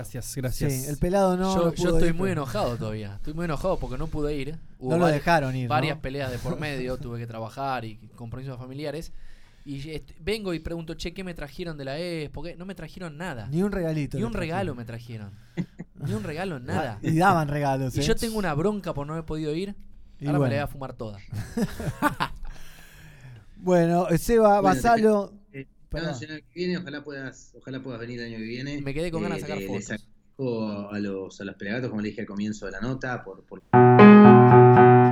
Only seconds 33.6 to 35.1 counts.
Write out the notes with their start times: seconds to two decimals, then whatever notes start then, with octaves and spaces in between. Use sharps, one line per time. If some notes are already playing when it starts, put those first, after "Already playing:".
33.73 B2
33.99 G#3
34.24 B2
34.51 B2
34.76 B2